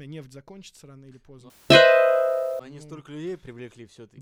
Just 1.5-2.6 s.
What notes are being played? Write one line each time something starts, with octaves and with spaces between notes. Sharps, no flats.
B4 C5 D#5 E5